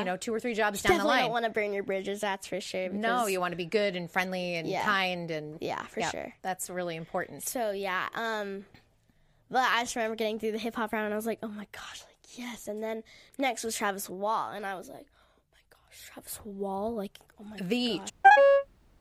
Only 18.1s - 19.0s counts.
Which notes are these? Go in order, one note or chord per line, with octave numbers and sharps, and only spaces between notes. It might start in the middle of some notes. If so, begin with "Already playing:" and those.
G5
G#5
C#5